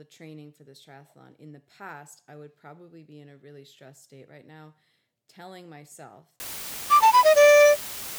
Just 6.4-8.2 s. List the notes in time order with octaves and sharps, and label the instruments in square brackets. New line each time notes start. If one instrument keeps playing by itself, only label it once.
[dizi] D6
A5
B5
D#5
D5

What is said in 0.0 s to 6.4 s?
the training for this triathlon, in the past, I would probably be in a really stressed state right now, telling myself